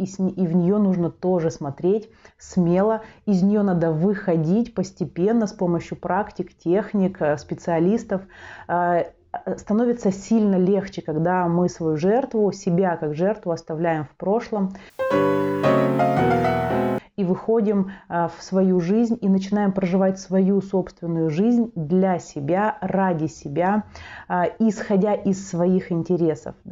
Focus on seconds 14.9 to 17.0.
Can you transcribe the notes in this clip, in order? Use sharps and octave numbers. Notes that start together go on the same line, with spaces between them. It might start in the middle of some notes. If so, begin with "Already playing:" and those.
C5
G2 D3 G3 B4 C#5
C#3 F#3 A3 C4 C#5 D#5
D#5 F5
E2 B2 F#3 A#3 F#5
F5
E5 F#5
B2 G#3 C4